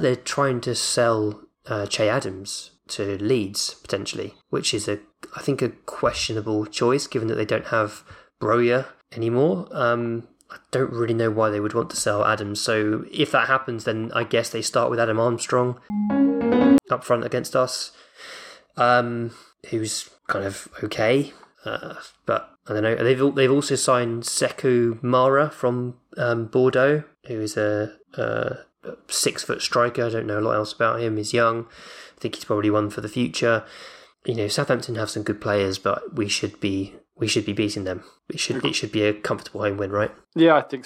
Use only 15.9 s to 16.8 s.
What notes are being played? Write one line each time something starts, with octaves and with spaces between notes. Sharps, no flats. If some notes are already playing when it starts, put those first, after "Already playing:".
Already playing: G#3
C#4
A#4
A#3
B3
C#4